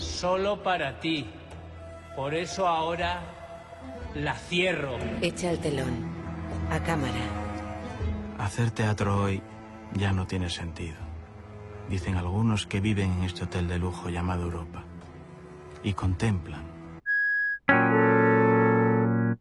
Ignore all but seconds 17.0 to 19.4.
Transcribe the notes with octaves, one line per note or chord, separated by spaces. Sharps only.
G#6
A#2 F#3 C#4 G5
A4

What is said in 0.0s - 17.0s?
Solo para ti. Por eso ahora la cierro. Echa el telón. A cámara. Hacer teatro hoy ya no tiene sentido. Dicen algunos que viven en este hotel de lujo llamado Europa y contemplan,